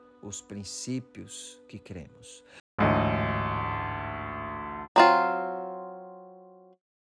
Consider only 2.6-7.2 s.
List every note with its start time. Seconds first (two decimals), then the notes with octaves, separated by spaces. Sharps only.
2.78 A1 D2 G#2 D#5
4.96 F#3 C4 F4